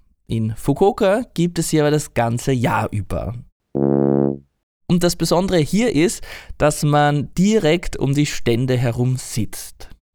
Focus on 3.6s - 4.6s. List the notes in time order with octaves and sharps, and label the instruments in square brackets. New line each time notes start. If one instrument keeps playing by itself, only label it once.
[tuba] C#2